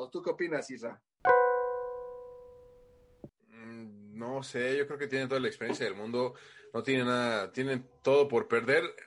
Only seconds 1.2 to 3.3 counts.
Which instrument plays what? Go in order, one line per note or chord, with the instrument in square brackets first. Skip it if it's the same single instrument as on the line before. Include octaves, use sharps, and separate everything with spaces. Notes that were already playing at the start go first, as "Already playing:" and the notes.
[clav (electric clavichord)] B4 C5 F#5